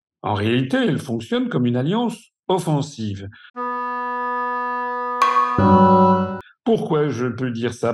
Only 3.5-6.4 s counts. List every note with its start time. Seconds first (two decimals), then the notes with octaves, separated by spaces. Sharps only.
3.56 B3
5.22 C#6
5.58 G2 F#3 G3 E6 F#6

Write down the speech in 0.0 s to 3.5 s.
En réalité, elle fonctionne comme une alliance offensive.